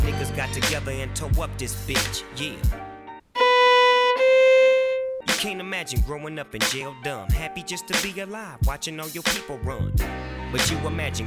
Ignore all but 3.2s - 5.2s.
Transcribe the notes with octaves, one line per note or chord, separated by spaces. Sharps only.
B4
C5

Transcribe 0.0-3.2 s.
niggas got together and tore up this bitch. Yeah.